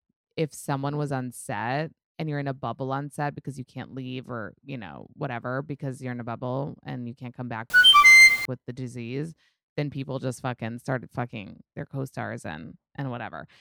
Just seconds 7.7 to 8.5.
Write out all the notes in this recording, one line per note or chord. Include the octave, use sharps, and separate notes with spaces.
F#6
G7
D6
C7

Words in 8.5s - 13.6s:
with the disease then people just fucking started fucking their co-stars and and whatever.